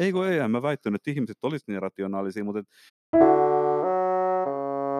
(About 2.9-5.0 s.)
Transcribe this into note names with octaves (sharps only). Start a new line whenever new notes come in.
E4
D3 F#4
F#3
C#3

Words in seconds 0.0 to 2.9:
Ei kun eihän mä väittänyt, että ihmiset olisi niin rationaalisia, mutta et,